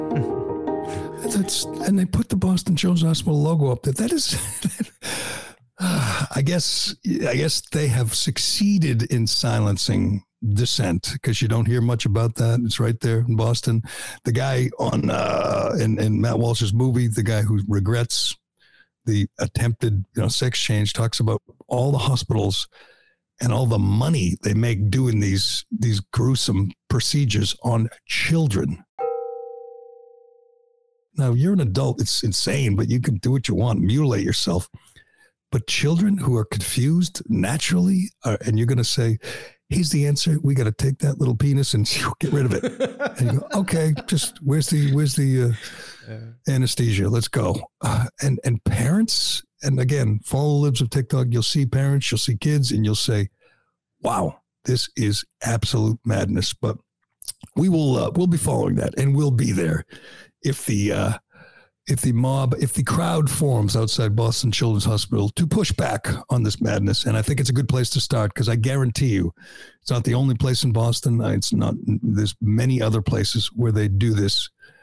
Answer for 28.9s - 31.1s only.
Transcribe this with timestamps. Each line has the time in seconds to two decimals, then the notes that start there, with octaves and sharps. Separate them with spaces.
28.99 A#4 B4 G5